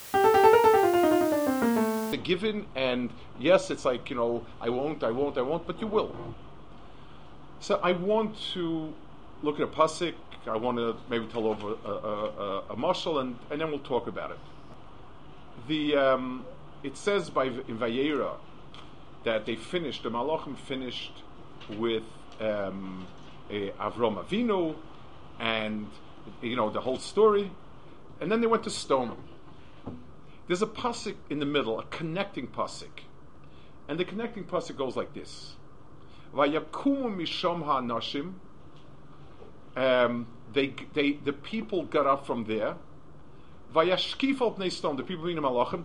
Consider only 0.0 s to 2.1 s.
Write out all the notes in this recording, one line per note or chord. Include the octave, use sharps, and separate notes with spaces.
G4
A4
G4
A4
A#4
A4
G4
F4
F4
D#4
F4
D#4
D4
C4
A#3
A3